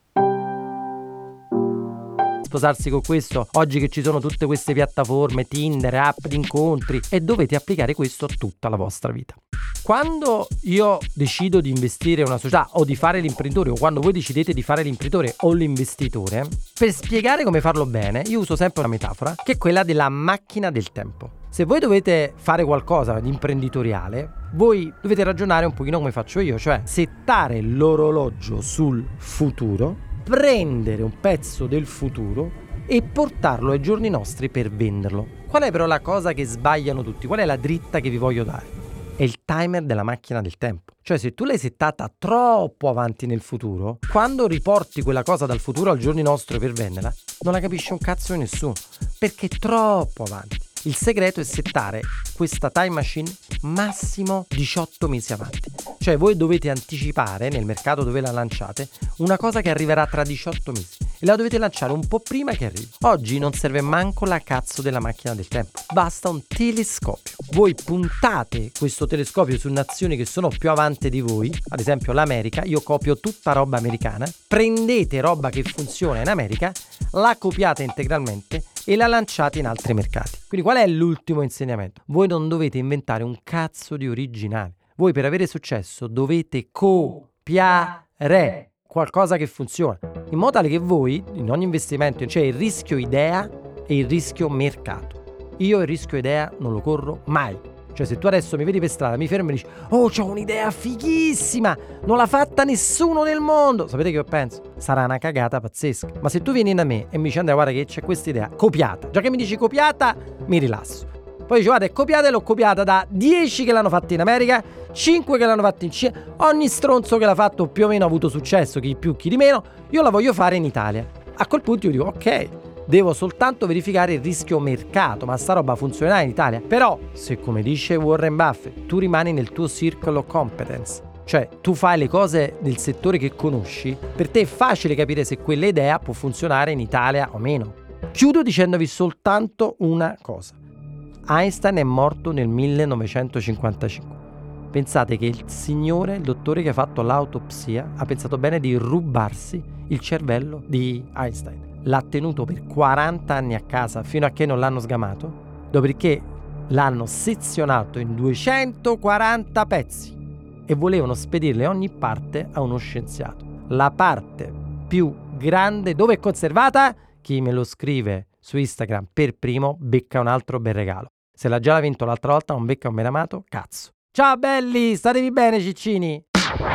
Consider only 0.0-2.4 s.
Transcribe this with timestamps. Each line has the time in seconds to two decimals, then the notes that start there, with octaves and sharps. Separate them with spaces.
0.16 C3 G3 G5
1.52 A#2 G3
2.19 G5